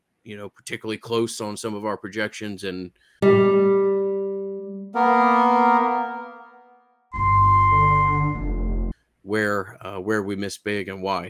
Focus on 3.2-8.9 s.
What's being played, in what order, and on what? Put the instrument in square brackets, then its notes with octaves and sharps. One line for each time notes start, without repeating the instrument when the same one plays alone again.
[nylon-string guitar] G3
[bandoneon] A#3 B3 A#4
[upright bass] G1 F4 [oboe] C6
[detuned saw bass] D3
[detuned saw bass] F1 [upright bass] A3 B3